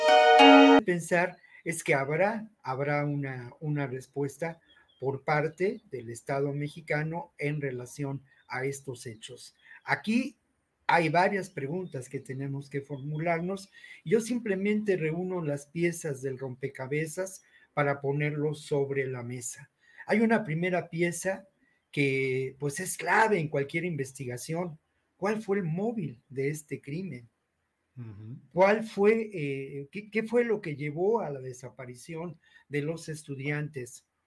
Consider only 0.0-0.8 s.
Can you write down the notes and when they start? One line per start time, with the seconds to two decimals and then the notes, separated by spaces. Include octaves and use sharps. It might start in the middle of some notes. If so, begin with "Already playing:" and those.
Already playing: A#4 D#5
0.08 F#5
0.38 C#4 A#4 D#5